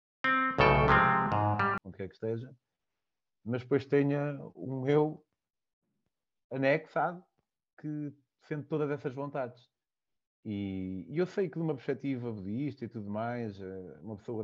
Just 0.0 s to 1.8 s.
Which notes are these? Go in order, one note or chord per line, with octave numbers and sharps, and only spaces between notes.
C4
B1 A2 C#3 A4 G5
C3 F3 G#3 C4
G#2
G3